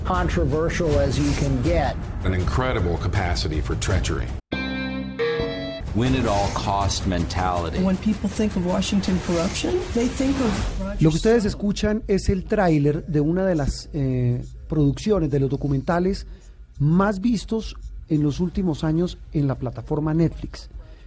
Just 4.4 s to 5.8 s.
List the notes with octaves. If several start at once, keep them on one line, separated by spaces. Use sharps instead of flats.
C2 D3 C4
C3 E3 A#4
F#1 D2 C#4 E5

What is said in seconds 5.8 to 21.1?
Win at all cost mentality. When people think of Washington corruption, they think of Roger Lo que ustedes escuchan es el tráiler de una de las eh, producciones, de los documentales más vistos en los últimos años en la plataforma Netflix.